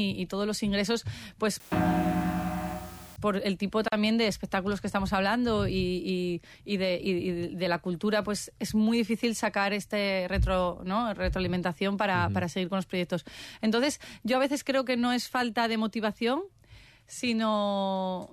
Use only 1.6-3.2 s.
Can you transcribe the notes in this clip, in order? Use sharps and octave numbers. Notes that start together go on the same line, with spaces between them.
B1 F2 G#2